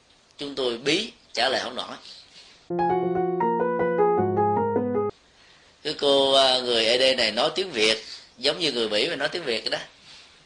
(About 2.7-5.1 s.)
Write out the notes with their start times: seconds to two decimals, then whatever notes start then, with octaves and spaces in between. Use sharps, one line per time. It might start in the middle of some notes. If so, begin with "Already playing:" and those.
Already playing: F3
2.79 G#5
2.89 F#4 F#5
3.03 F3
3.15 F#4 F#5
3.40 A#3 A#4 A#5
3.60 B4 B5
3.79 F3 B4 B5
3.98 G#4 G#5
4.17 G#2 F#4 F#5
4.37 G#4 G#5
4.56 G#2 A#4 A#5
4.76 B3 B4
4.95 G#4